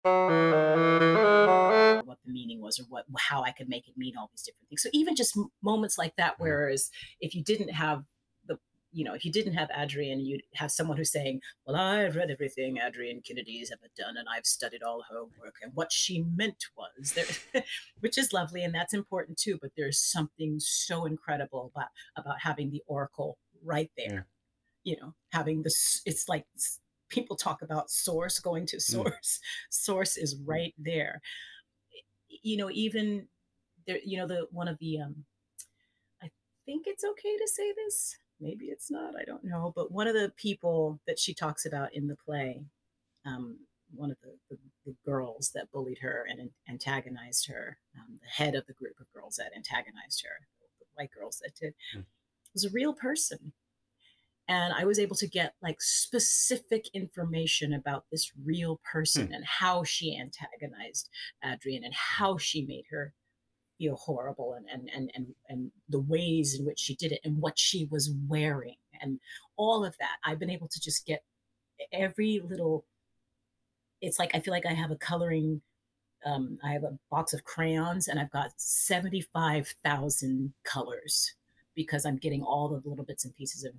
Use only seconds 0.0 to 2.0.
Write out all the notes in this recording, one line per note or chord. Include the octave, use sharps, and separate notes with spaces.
F#3
E3
D#3
E3
E3
A3
G#3
F#3
A3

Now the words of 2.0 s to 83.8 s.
what the meaning was or what how I could make it mean all these different things. So even just moments like that, mm-hmm. whereas if you didn't have you know if you didn't have Adrienne, you'd have someone who's saying, "Well, I've read everything Adrienne Kennedy's ever done, and I've studied all her work, and what she meant was there," which is lovely and that's important too. But there's something so incredible about about having the oracle right there. Yeah. You know, having this, it's like people talk about source going to mm. source mm. source is right there you know even there you know the one of the um i think it's okay to say this maybe it's not i don't know but one of the people that she talks about in the play um one of the, the, the girls that bullied her and antagonized her um, the head of the group of girls that antagonized her the white girls that did mm. was a real person and I was able to get like specific information about this real person hmm. and how she antagonized Adrienne and how she made her feel horrible and, and and and and the ways in which she did it and what she was wearing and all of that. I've been able to just get every little it's like I feel like I have a coloring um, I have a box of crayons and I've got 75,000 colors because I'm getting all the little bits and pieces of